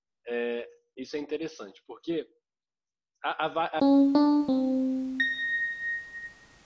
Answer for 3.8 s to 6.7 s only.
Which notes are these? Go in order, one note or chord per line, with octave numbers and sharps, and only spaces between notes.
C#4
D4
C4
A#6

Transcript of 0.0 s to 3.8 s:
é, isso é interessante, porque há,